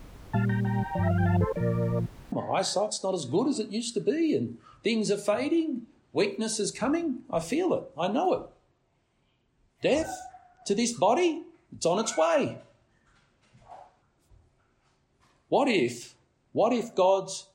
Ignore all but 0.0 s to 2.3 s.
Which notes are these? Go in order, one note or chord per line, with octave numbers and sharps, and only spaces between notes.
A#2 G3 F5 A5
G5 A#5
G5 A#5
G2 F3 D5 E5
F5
G5
F5 A5
A4 C5
A#2 F3 A#4 D5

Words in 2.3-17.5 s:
my eyesight's not as good as it used to be, and things are fading. Weakness is coming. I feel it. I know it. Death to this body, it's on its way. What if, what if God's